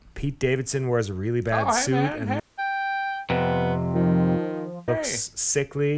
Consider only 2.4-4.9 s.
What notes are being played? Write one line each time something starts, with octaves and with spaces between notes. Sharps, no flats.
G5
F2 C3 B3
D#3 F3